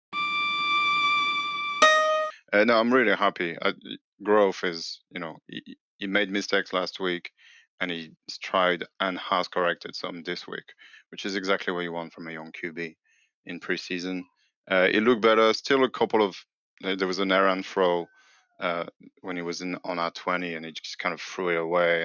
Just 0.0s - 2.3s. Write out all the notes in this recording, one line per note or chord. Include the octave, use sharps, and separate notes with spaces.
D6
D#5